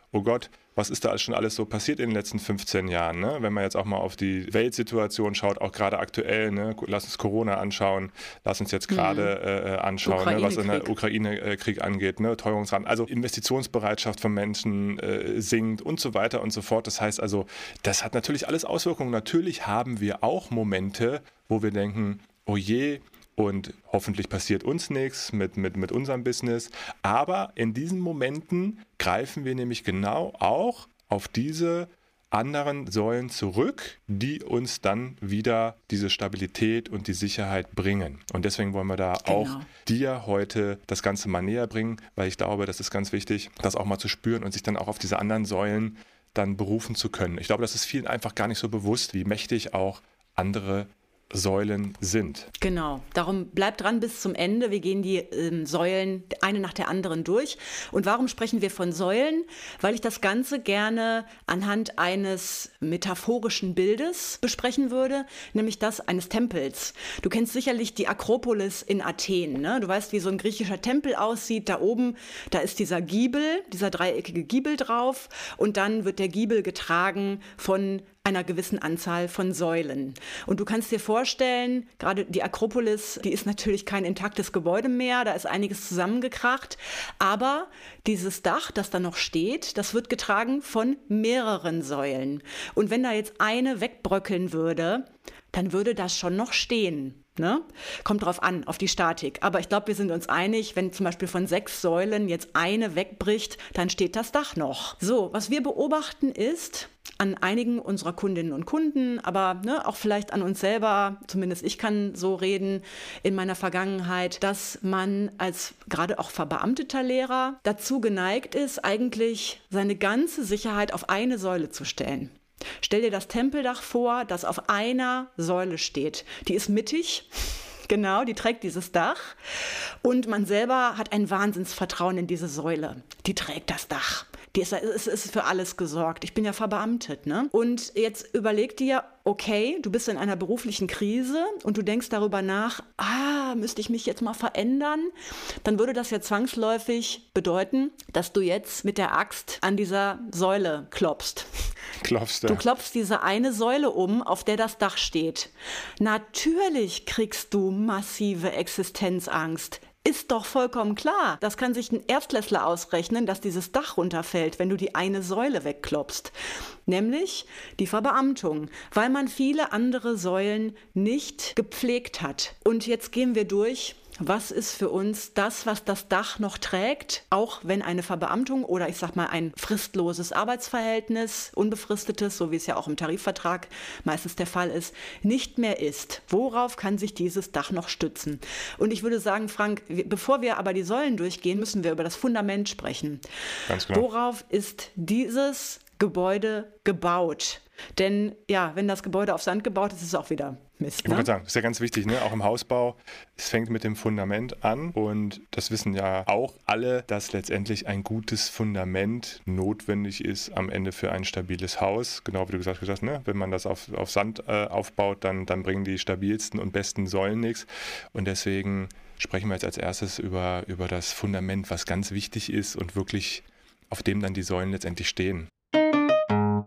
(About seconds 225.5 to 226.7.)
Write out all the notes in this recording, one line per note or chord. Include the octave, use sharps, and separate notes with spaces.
D#4
D4
D#5
G#2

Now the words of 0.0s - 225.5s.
Oh Gott, was ist da schon alles so passiert in den letzten 15 Jahren? Ne? Wenn man jetzt auch mal auf die Weltsituation schaut, auch gerade aktuell, ne? lass uns Corona anschauen, lass uns jetzt gerade mhm. äh, anschauen, ne? was in der Ukraine-Krieg angeht, ne? Teuerungsrand, also Investitionsbereitschaft von Menschen äh, sinkt und so weiter und so fort. Das heißt also, das hat natürlich alles Auswirkungen. Natürlich haben wir auch Momente, wo wir denken, oh je, und hoffentlich passiert uns nichts mit, mit, mit unserem Business. Aber in diesen Momenten greifen wir nämlich genau auch auf diese anderen Säulen zurück, die uns dann wieder diese Stabilität und die Sicherheit bringen. Und deswegen wollen wir da genau. auch dir heute das Ganze mal näher bringen, weil ich glaube, das ist ganz wichtig, das auch mal zu spüren und sich dann auch auf diese anderen Säulen dann berufen zu können. Ich glaube, das ist vielen einfach gar nicht so bewusst, wie mächtig auch andere Säulen sind. Genau, darum bleibt dran bis zum Ende. Wir gehen die ähm, Säulen eine nach der anderen durch. Und warum sprechen wir von Säulen? Weil ich das Ganze gerne anhand eines metaphorischen Bildes besprechen würde, nämlich das eines Tempels. Du kennst sicherlich die Akropolis in Athen. Ne? Du weißt, wie so ein griechischer Tempel aussieht. Da oben, da ist dieser Giebel, dieser dreieckige Giebel drauf. Und dann wird der Giebel getragen von einer gewissen Anzahl von Säulen. Und du kannst dir vorstellen, gerade die Akropolis, die ist natürlich kein intaktes Gebäude mehr, da ist einiges zusammengekracht, aber dieses Dach, das da noch steht, das wird getragen von mehreren Säulen. Und wenn da jetzt eine wegbröckeln würde, dann würde das schon noch stehen. Ne? Kommt drauf an, auf die Statik. Aber ich glaube, wir sind uns einig, wenn zum Beispiel von sechs Säulen jetzt eine wegbricht, dann steht das Dach noch. So, was wir beobachten ist, an einigen unserer Kundinnen und Kunden, aber ne, auch vielleicht an uns selber, zumindest ich kann so reden in meiner Vergangenheit, dass man als gerade auch verbeamteter Lehrer dazu geneigt ist, eigentlich seine ganze Sicherheit auf eine Säule zu stellen. Stell dir das Tempeldach vor, das auf einer Säule steht. Die ist mittig. Genau, die trägt dieses Dach. Und man selber hat ein Wahnsinnsvertrauen in diese Säule. Die trägt das Dach. Die ist, es ist für alles gesorgt. Ich bin ja verbeamtet, ne? Und jetzt überleg dir, okay, du bist in einer beruflichen Krise und du denkst darüber nach, ah, müsste ich mich jetzt mal verändern? Dann würde das ja zwangsläufig bedeuten, dass du jetzt mit der Axt an dieser Säule klopfst. Klopfst du? Du klopfst diese eine Säule um, auf der das Dach steht. Natürlich kriegst du massive Existenzangst. Ist doch vollkommen klar. Das kann sich ein Erstklässler ausrechnen, dass dieses Dach runterfällt, wenn du die eine Säule wegklopfst. Nämlich die Verbeamtung, weil man viele andere Säulen nicht gepflegt hat. Und jetzt gehen wir durch was ist für uns das, was das Dach noch trägt, auch wenn eine Verbeamtung oder ich sag mal ein fristloses Arbeitsverhältnis, unbefristetes, so wie es ja auch im Tarifvertrag meistens der Fall ist, nicht mehr ist. Worauf kann sich dieses Dach noch stützen? Und ich würde sagen, Frank, bevor wir aber die Säulen durchgehen, müssen wir über das Fundament sprechen. Ganz genau. Worauf ist dieses Gebäude gebaut? Denn ja, wenn das Gebäude auf Sand gebaut ist, ist es auch wieder Mist. Ich wollte ne? sagen, das ist ja ganz wichtig, ne? auch im Hausbau. Es fängt mit dem Fundament an und das wissen ja auch alle, dass letztendlich ein gutes Fundament notwendig ist am Ende für ein stabiles Haus. Genau wie du gesagt hast, ne? wenn man das auf, auf Sand äh, aufbaut, dann, dann bringen die stabilsten und besten Säulen nichts. Und deswegen sprechen wir jetzt als erstes über, über das Fundament, was ganz wichtig ist und wirklich auf dem dann die Säulen letztendlich stehen.